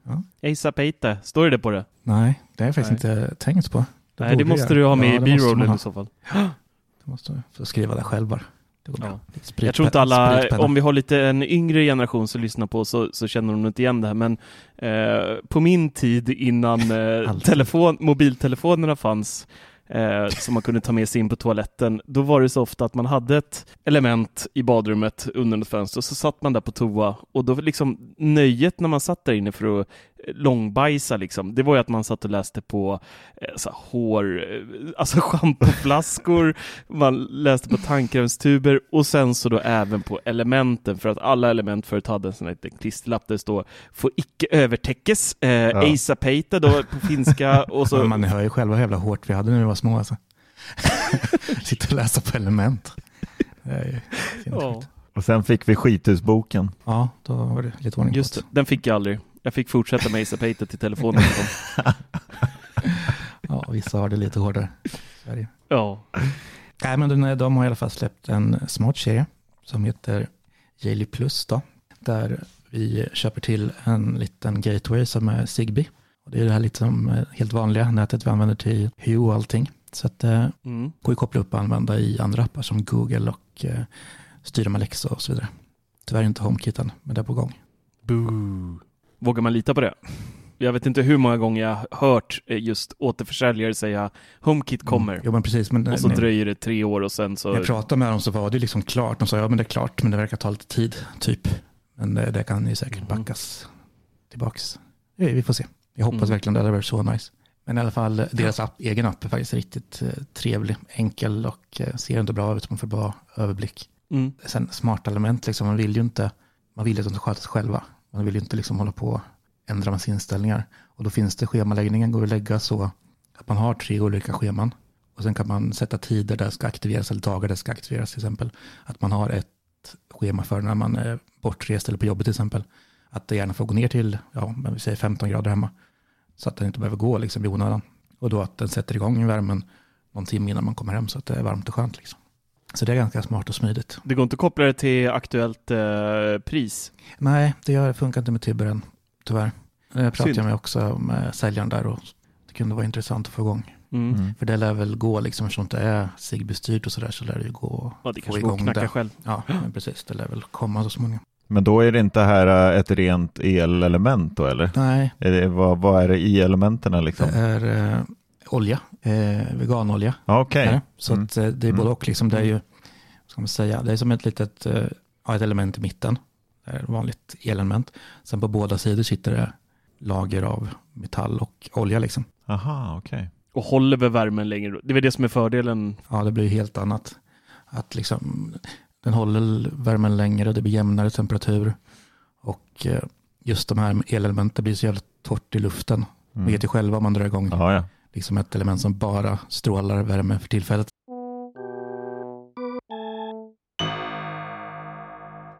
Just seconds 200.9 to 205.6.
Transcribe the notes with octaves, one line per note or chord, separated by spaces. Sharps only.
B3
B2 G4
B3 B4 D6
A3 G#5 A5
G#1 F#7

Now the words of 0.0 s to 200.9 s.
Ja. Eisa Peite. Står det det på det? Nej, det har jag faktiskt inte tänkt på. Nej, det måste jag. du ha med Ja, i det B-rollen i så fall. Det måste jag få skriva det själv bara. Det. Ja. Jag tror inte alla, om vi har lite en yngre generation som lyssnar på så, så känner de inte igen det här, men eh, på min tid innan eh, telefon, mobiltelefonerna fanns, eh, som man kunde ta med sig in på toaletten, då var det så ofta att man hade ett element i badrummet under ett fönster, och så satt man där på toa, och då liksom nöjet när man satt där inne för att långbajsa liksom, det var ju att man satt och läste på eh, så här, hår, eh, alltså schampoflaskor, man läste på tandkrämstuber och sen så då även på elementen för att alla element förut hade en sån här liten klisterlapp där det står får icke övertäckes, eh, Ja. Eisa Peita då på finska och så man hör ju själva hur jävla hårt vi hade när vi var små alltså. Sitta och läsa på element. Ja. Och sen fick vi skithusboken. Ja, då var det lite ordning just det, den fick jag aldrig. Jag fick fortsätta med Eisa Peita till telefonen. Ja, vissa har det lite hårdare. Ju. Ja, Nej, men de, har i alla fall släppt en smart serie som heter Jaili Plus då, där vi köper till en liten gateway som är Zigbee. Och det är det här lite som eh, helt vanliga nätet vi använder till Hue och allting. Så att det mm. går att koppla upp och använda i andra appar som Google och eh, styra med Alexa och så vidare. Tyvärr inte HomeKit än, men det är på gång. Boo. Vågar man lita på det? Jag vet inte hur många gånger jag hört eh, just återförsäljare säga HomeKit kommer Mm. Jo, men precis. Men, och så när- dröjer det tre år och sen så... Jag pratade med dem så var det liksom klart. De sa ja men det är klart men det verkar ta lite tid typ. Men det, det kan ju säkert Mhm. backas tillbaks. Vi, får se. Jag hoppas Mm. verkligen det, det varit så nice. Men i alla fall deras app, egen app är faktiskt riktigt eh, trevlig, enkel och eh, ser inte bra ut. Man får bra överblick. Mm. Sen smarta element, liksom, man vill ju inte, man vill att de ska sköta sig själva. Man vill ju inte liksom hålla på och ändra massa inställningar. Och då finns det schemaläggningen, går att lägga så att man har tre olika scheman. Och sen kan man sätta tider där det ska aktiveras eller dagar där det ska aktiveras till exempel. Att man har ett schema för när man är bortrest eller på jobbet till exempel. Att det gärna får gå ner till, ja, men vi säger 15 grader hemma. Så att den inte behöver gå liksom i onödan. Och då att den sätter igång värmen någon timme innan man kommer hem så att det är varmt och skönt liksom. Så det är ganska smart och smidigt. Det går inte att koppla det till aktuellt eh, pris. Nej, det gör, funkar inte med Tibber än, tyvärr. Jag pratade Synd. med också med säljaren där och det kunde vara intressant att få igång. Mm. Mm. För det lär väl gå, liksom, eftersom det är Zigbee-styrt och sådär så lär det ju gå. Ja, det Få att igång det. själv. Ja, men precis. Det lär väl komma så småningom. Men då är det inte här äh, ett rent elelement då eller? Nej, Är det, vad, vad är det i elementen liksom? det är eh, olja, eh, veganolja. Ja, Okej. är det. Så Mm. att, eh, det är Mm. både och. Liksom, det är ju, ska man säga, det är som ett litet eh, ja, ett element i mitten. Ett vanligt elelement. Sen på båda sidor sitter det lager av metall och olja. Liksom. Aha, okej. Och håller väl värmen längre. Det är väl det som är fördelen. Ja, det blir ju helt annat. Att liksom, den håller värmen längre, det blir jämnare temperatur. Och eh, just de här elementen blir så jävla torrt i luften. Mm. Vet ju själva om man drar igång Ja, ja. Liksom ett element som bara strålar värme för tillfället.